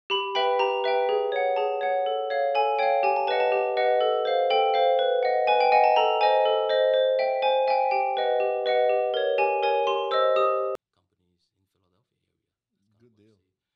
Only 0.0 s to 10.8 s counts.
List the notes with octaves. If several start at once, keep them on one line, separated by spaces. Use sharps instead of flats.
G4 B5
B4 E5 G5 B5
G4 A#5
B4 E5 G5
G#4
C#5 F#5
G#4 A5
C#5 F#5
A4
C#5 F5
A4 G#5
C#5 F5 G5
G4 G#5
A5
B4 D#5 F#5 A5
A5
G4
B4 D#5 F#5
A4
C5 F5
A4 G5
C5 F5
B4
D#5 F#5
B4 G#5
G5
D#5 F#5 G#5
A5
A4 A#5
C5 D#5 G#5
A4
C5 D#5
C5
E5 G5
C5 G#5
E5 G5 G#5
G4 G5
B4 D#5 F#5
G4
B4 D#5 F#5
G4
A#4 C#5
G4 G#5
A#4 C#5 G#5
G4 C6
C5 D#5 E6
G4 D#6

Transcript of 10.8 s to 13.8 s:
companies in Philadelphia area. That's kinda Good deal.